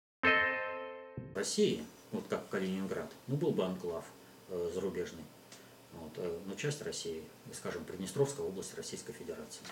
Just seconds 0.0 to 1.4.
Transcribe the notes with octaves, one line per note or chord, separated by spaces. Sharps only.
C4 A4 C5 D#5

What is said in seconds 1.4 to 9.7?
России, вот как Калининград, ну был бы анклав зарубежный. Вот, э, но часть России, скажем, Приднестровская область Российской Федерации.